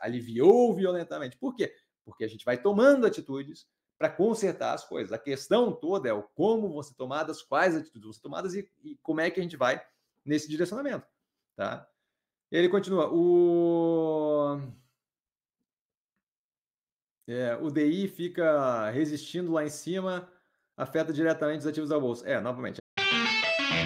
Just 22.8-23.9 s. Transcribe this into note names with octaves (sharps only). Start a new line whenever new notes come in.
G4
A#3
A4
E5
C#4
E2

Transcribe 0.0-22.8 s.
aliviou violentamente. Por quê? Porque a gente vai tomando atitudes para consertar as coisas. A questão toda é o como vão ser tomadas, quais atitudes vão ser tomadas e, e como é que a gente vai nesse direcionamento. Tá? Ele continua. O... É, o DI fica resistindo lá em cima afeta diretamente os ativos da bolsa. É, novamente,